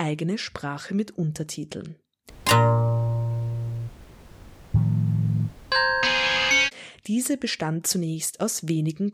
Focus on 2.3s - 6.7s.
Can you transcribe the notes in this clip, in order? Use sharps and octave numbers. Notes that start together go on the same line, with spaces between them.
A#2 A#5 C6
A2 D#3 F3 A3
C5 A#5 G6 G#6
B3 G#4
C#4 C#7